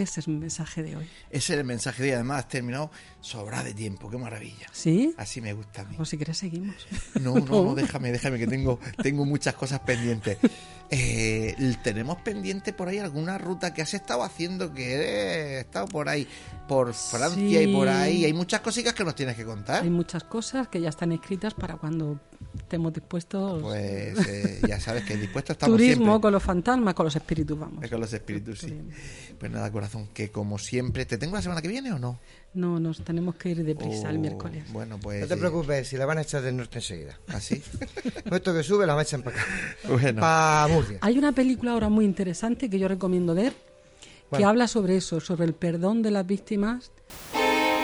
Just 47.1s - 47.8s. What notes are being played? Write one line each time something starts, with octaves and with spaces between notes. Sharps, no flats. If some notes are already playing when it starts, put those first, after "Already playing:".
C4 D#4 G#4 A4